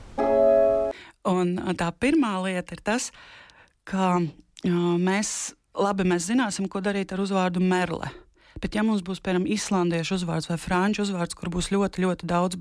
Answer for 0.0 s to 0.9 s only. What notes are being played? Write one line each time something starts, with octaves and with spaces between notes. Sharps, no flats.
C#4 G#4 E5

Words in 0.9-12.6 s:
Un uh, tā pirmā lieta ir tas, ka uh, mēs labi mēs zināsim, ko darīt ar uzvārdu Merle. Bet, ja mums būs, piemēram, islandiešu uzvārds vai franču uzvārds, kur būs ļoti, ļoti daudz